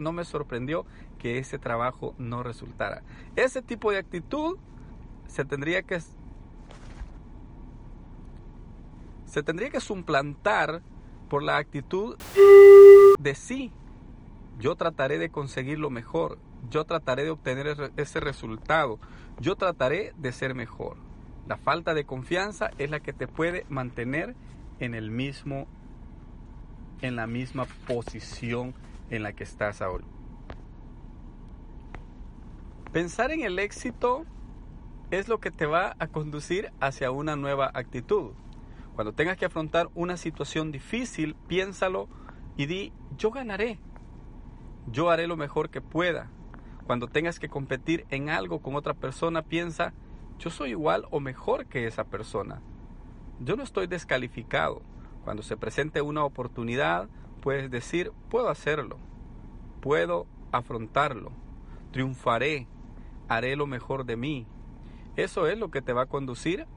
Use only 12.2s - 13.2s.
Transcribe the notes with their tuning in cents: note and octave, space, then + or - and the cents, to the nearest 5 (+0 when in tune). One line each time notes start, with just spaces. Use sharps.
G4 +25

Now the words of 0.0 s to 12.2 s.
no me sorprendió que ese trabajo no resultara. Ese tipo de actitud se tendría que se tendría que suplantar por la actitud